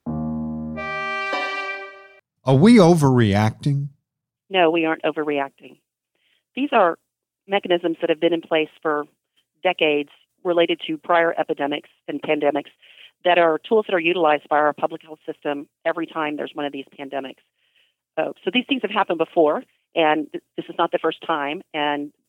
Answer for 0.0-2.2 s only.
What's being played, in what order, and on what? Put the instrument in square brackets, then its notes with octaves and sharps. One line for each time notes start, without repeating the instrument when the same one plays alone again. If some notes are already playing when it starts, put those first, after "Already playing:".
[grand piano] D#2
[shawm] G4 [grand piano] D#5
[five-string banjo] D5 F#5 B5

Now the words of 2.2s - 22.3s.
Are we overreacting? No, we aren't overreacting. These are mechanisms that have been in place for decades related to prior epidemics and pandemics that are tools that are utilized by our public health system every time there's one of these pandemics. Uh, so these things have happened before, and this is not the first time, and